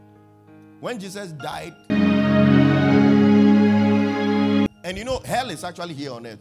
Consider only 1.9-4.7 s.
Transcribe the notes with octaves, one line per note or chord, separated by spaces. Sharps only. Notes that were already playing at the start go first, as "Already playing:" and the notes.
Already playing: F#2 C#3 G#3 C#4 D#4 D#5
F#4 F#5
G#2 G#3 C#4 G#4 G#5
G#4 G#5
G#4 G#5
G#4 G#5